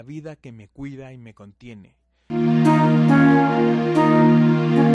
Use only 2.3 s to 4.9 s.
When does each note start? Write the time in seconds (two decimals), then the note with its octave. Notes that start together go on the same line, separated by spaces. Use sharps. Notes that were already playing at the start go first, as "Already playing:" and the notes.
Already playing: D#3 A#3 F4
2.65 D#4
3.08 C#4
3.95 D#4
4.76 C#4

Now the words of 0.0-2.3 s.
vida que me cuida y me contiene.